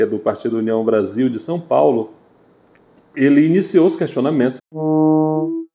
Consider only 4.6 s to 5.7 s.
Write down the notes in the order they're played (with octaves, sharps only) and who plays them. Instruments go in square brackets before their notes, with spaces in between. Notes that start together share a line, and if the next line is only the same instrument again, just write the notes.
[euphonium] D#3 [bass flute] D#4
[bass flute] E4